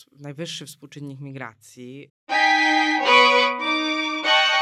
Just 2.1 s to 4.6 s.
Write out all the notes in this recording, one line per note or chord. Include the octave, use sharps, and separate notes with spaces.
D#4 G5 G#5 B6 C7
B3 B4 C#5 C#6 D#6 D7
D#4 D6
D#5 G5 A5 C#6 F#6 C#7